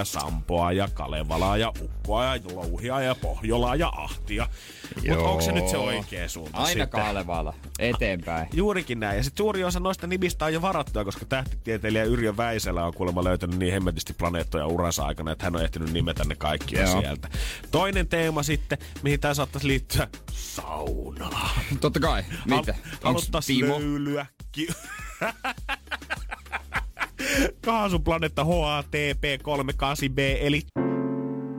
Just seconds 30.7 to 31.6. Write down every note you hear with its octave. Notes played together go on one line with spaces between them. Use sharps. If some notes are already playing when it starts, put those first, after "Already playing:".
C#3 F#3 A3 C4 F4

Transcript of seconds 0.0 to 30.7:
Sampoa ja Kalevalaa ja Ukkoa ja Louhia ja Pohjolaa ja Ahtia. Mutta onko se nyt se oikea suunta Aina sitten? Kalevala. Eteenpäin. Juurikin näin. Ja sitten suuri osa noista nimistä on jo varattuja, koska tähtitieteilijä Yrjö Väisälä on kuulemma löytänyt niin hemmetisti planeettoja uransa aikana, että hän on ehtinyt nimetä ne kaikki jo Joo. sieltä. Toinen teema sitten, mihin tämä saattaisi liittyä, sauna. Totta kai. Mitä? Hal- Haluttaisiin Timo? löylyä. Kaasuplaneetta HATP38b, eli